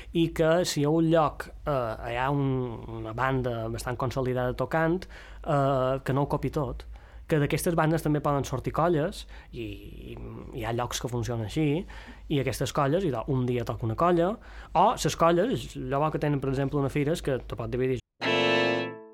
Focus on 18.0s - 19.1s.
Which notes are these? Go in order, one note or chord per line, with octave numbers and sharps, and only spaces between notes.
A#2 E3 A3 C4 E4